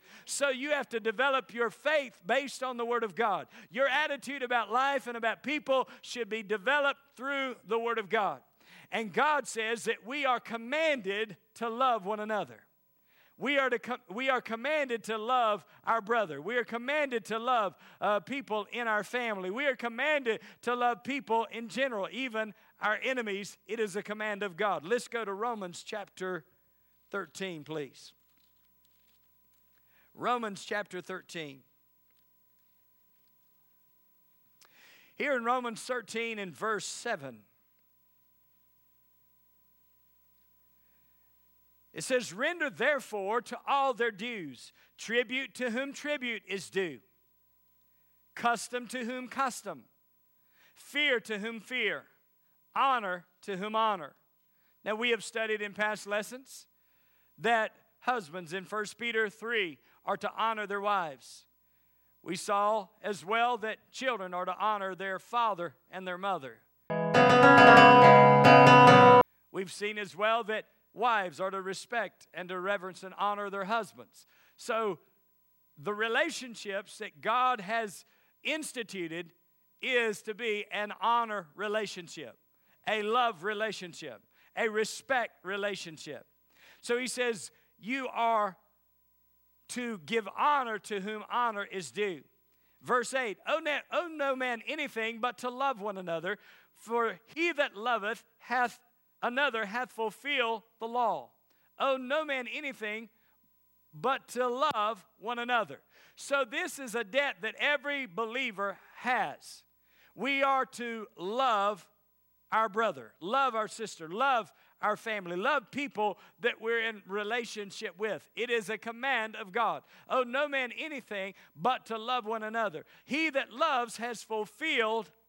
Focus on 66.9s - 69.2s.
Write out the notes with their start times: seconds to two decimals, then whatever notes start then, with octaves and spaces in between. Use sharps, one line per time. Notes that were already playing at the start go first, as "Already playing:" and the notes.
Already playing: E3 G#3
67.14 C#3 F#3 B3
67.29 B3
67.43 C#4
67.57 C#3 G#3 B3
67.67 A#3
67.77 B3
68.02 C#3 G#3
68.44 C#3 G#3 B3
68.67 B3
68.87 A#2 F#3 B3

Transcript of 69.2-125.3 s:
We've seen as well that wives are to respect and to reverence and honor their husbands. So, the relationships that God has instituted is to be an honor relationship, a love relationship, a respect relationship. So he says, You are to give honor to whom honor is due. Verse 8 owe, no man anything but to love one another, for he that loveth hath another hath fulfilled the law. Owe no man anything but to love one another. So, this is a debt that every believer has. We are to love our brother, love our sister, love our family, love people that we're in relationship with. It is a command of God. Owe no man anything but to love one another. He that loves has fulfilled